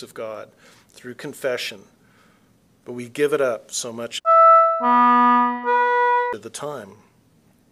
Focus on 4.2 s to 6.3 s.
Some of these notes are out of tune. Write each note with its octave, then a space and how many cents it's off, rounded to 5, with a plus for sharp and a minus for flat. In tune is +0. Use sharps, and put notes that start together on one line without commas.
E5 +0
B3 -20
B4 -20